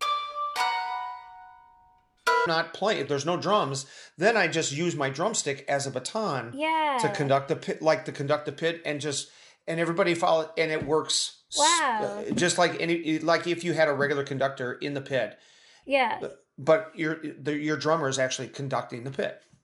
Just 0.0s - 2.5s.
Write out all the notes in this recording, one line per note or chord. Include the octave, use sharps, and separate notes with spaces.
D5 D6
F#5 A#5 B5 F#6
A#4 B4 E5 F#6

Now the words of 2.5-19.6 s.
not playing. If there's no drums, then I just use my drumstick as a baton Yeah. to conduct the pit, like to conduct the pit, and just and everybody follow, and it works. Wow. uh, Just like any, like if you had a regular conductor in the pit, Yeah. but your the, your drummer is actually conducting the pit.